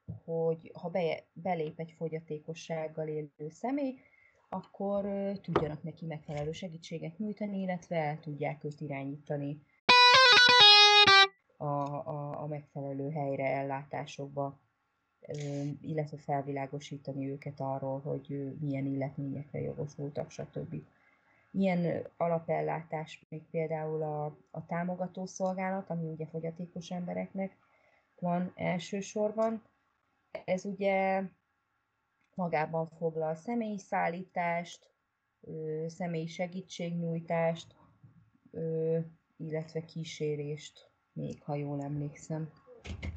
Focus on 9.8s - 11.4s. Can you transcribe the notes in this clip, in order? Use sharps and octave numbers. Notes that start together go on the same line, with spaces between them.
B4
C5
B4
G#4
B4
B4
G#4
G4